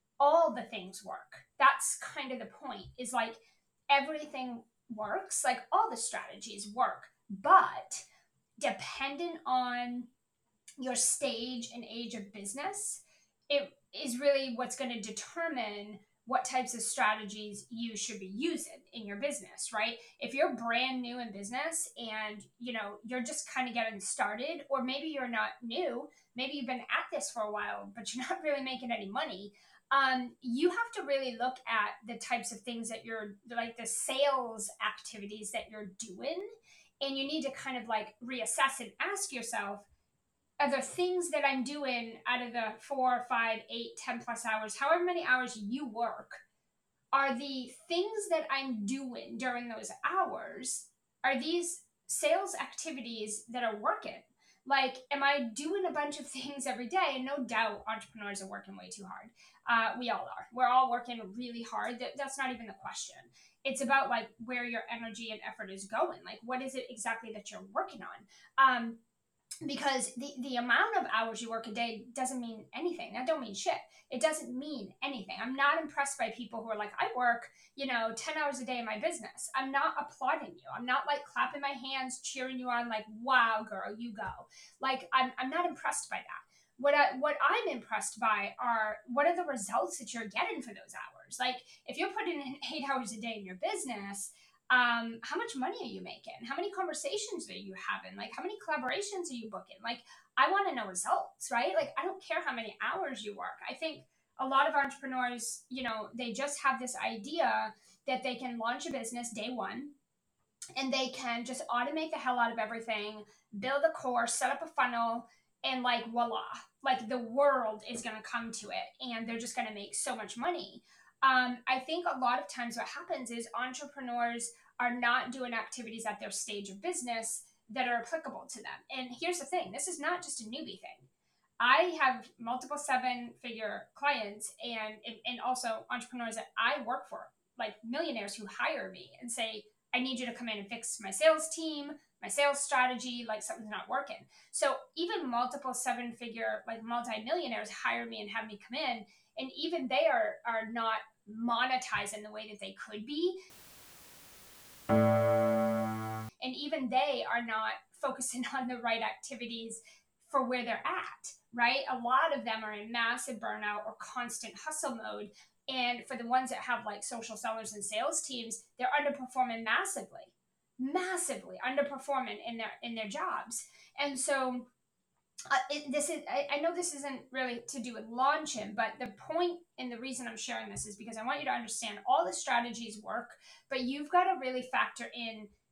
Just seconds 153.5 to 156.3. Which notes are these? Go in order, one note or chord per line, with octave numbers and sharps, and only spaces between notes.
A2 D5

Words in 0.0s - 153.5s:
all the things work. That's kind of the point is like everything works, like all the strategies work, but dependent on your stage and age of business, it is really what's going to determine what types of strategies you should be using in your business right? If you're brand new in business and you know you're just kind of getting started or maybe you're not new maybe you've been at this for a while but you're not really making any money um, you have to really look at the types of things that you're like the sales activities that you're doing and you need to kind of like reassess and ask yourself are the things that I'm doing out of the four, five, eight, ten plus hours, however many hours you work, are the things that I'm doing during those hours, are these sales activities that are working? Like, am I doing a bunch of things every day? And no doubt entrepreneurs are working way too hard. Uh, we all are. We're all working really hard. That, that's not even the question. It's about like where your energy and effort is going. Like, what is it exactly that you're working on? Um, because the, the amount of hours you work a day doesn't mean anything. That don't mean shit. It doesn't mean anything. I'm not impressed by people who are like i work you know 10 hours a day in my business. I'm not applauding you. I'm not like clapping my hands cheering you on like wow girl you go. Like i'm, I'm not impressed by that. What I, what I'm impressed by are what are the results that you're getting for those hours. Like if you're putting in eight hours a day in your business, um, how much money are you making? How many conversations are you having? Like, how many collaborations are you booking? Like, I want to know results, right? Like, I don't care how many hours you work. I think a lot of entrepreneurs, you know, they just have this idea that they can launch a business day one and they can just automate the hell out of everything, build a course, set up a funnel, and like voila, like the world is going to come to it and they're just going to make so much money. Um, I think a lot of times what happens is entrepreneurs are not doing activities at their stage of business that are applicable to them. And here's the thing this is not just a newbie thing. I have multiple seven figure clients and, and also entrepreneurs that I work for, like millionaires who hire me and say, I need you to come in and fix my sales team, my sales strategy, like something's not working. So even multiple seven figure, like multi-millionaires hire me and have me come in. And even they are are not monetize in the way that they could be.